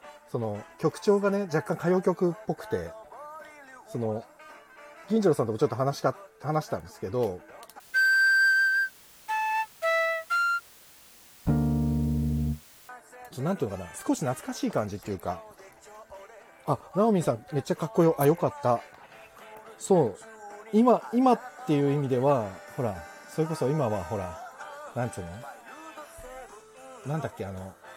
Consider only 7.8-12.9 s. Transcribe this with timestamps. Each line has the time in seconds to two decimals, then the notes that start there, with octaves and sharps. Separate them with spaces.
7.94 G6
9.29 A5
9.82 E5
10.30 F6
11.47 D2 D3 A#3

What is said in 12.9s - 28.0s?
ちょなんていうのかな、少し懐かしい感じっていうか、あ、ナオミンさんめっちゃかっこよ、あ、よかった。そう、今、今っていう意味では、ほら、それこそ今はほら、なんつうの？なんだっけ、あの、